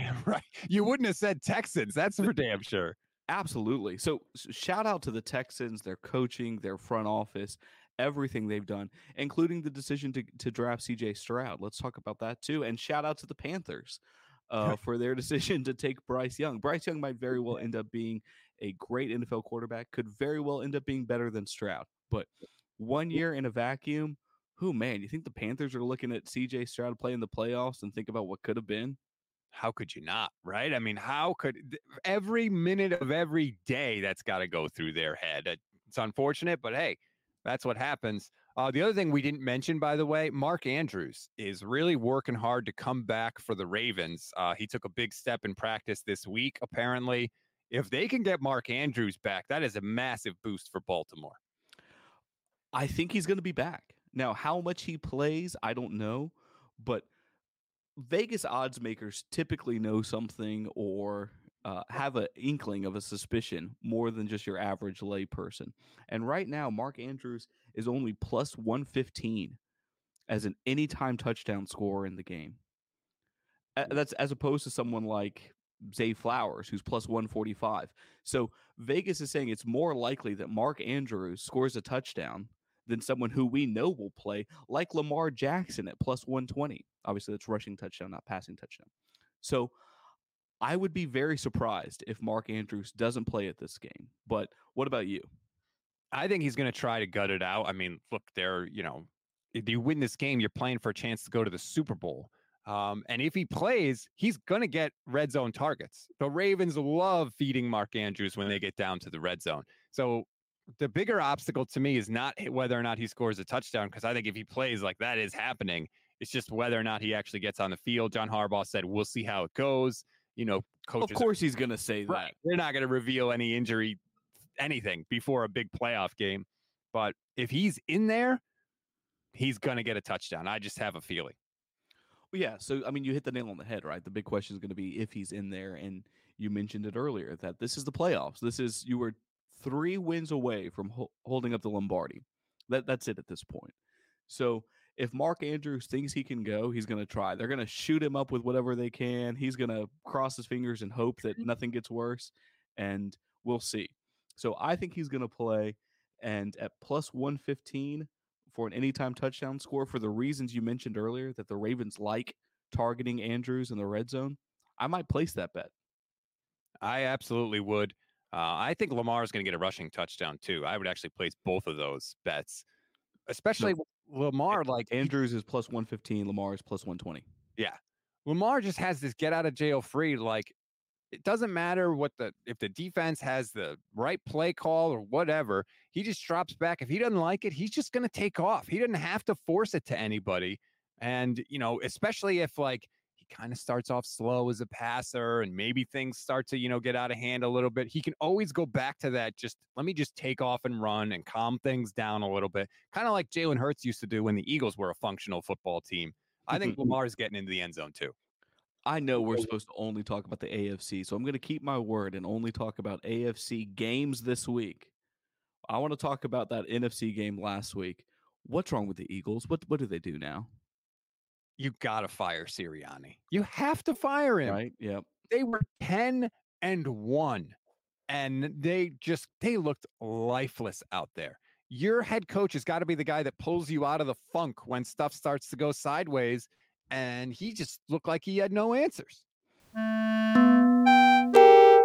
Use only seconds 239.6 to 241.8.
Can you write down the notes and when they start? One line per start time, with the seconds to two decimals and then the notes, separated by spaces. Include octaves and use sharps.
239.76 A3
240.35 B3
240.86 G5
241.34 G4 G#4 A#4 G5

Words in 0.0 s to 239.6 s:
right. You wouldn't have said Texans. That's for damn sure. Absolutely. So, so, shout out to the Texans, their coaching, their front office, everything they've done, including the decision to, to draft CJ Stroud. Let's talk about that too. And shout out to the Panthers uh, for their decision to take Bryce Young. Bryce Young might very well end up being a great NFL quarterback, could very well end up being better than Stroud. But one year in a vacuum, who man, you think the Panthers are looking at CJ Stroud playing the playoffs and think about what could have been? How could you not? Right? I mean, how could every minute of every day that's got to go through their head? It's unfortunate, but hey, that's what happens. Uh, the other thing we didn't mention, by the way, Mark Andrews is really working hard to come back for the Ravens. Uh, he took a big step in practice this week, apparently. If they can get Mark Andrews back, that is a massive boost for Baltimore. I think he's going to be back. Now, how much he plays, I don't know, but Vegas odds makers typically know something or uh, have an inkling of a suspicion more than just your average layperson. And right now, Mark Andrews is only plus 115 as an anytime touchdown scorer in the game. That's as opposed to someone like Zay Flowers, who's plus 145. So Vegas is saying it's more likely that Mark Andrews scores a touchdown than someone who we know will play, like Lamar Jackson at plus 120. Obviously, that's rushing touchdown, not passing touchdown. So I would be very surprised if Mark Andrews doesn't play at this game. But what about you? I think he's going to try to gut it out. I mean, look, they're, you know, if you win this game, you're playing for a chance to go to the Super Bowl. Um, and if he plays, he's going to get red zone targets. The Ravens love feeding Mark Andrews when they get down to the red zone. So the bigger obstacle to me is not whether or not he scores a touchdown, because I think if he plays like that is happening, it's just whether or not he actually gets on the field. John Harbaugh said, "We'll see how it goes." You know, coaches. Of course, are, he's going to say that. They're not going to reveal any injury, anything before a big playoff game. But if he's in there, he's going to get a touchdown. I just have a feeling. Well, yeah. So, I mean, you hit the nail on the head, right? The big question is going to be if he's in there. And you mentioned it earlier that this is the playoffs. This is, you were three wins away from ho- holding up the Lombardi. That That's it at this point. So, if Mark Andrews thinks he can go, he's going to try. They're going to shoot him up with whatever they can. He's going to cross his fingers and hope that mm-hmm. nothing gets worse. And we'll see. So, I think he's going to play. And at plus 115, for an anytime touchdown score for the reasons you mentioned earlier that the Ravens like targeting Andrews in the red zone, I might place that bet. I absolutely would. Uh, I think Lamar is going to get a rushing touchdown too. I would actually place both of those bets, especially no. Lamar. Like Andrews is plus one fifteen, Lamar is plus one twenty. Yeah, Lamar just has this get out of jail free. Like it doesn't matter what the if the defense has the right play call or whatever, he just drops back. If he doesn't like it, he's just going to take off. He doesn't have to force it to anybody. And, you know, especially if like he kind of starts off slow as a passer and maybe things start to, you know, get out of hand a little bit, he can always go back to that. Just let me just take off and run and calm things down a little bit. Kind of like Jalen Hurts used to do when the Eagles were a functional football team. I think Lamar's getting into the end zone too. I know we're supposed to only talk about the AFC, so I'm going to keep my word and only talk about AFC games this week. I want to talk about that NFC game last week. What's wrong with the Eagles? What what do they do now? You got to fire Sirianni. You have to fire him. Right? Yep. They were 10 and 1 and they just they looked lifeless out there. Your head coach has got to be the guy that pulls you out of the funk when stuff starts to go sideways and he just looked like he had no answers.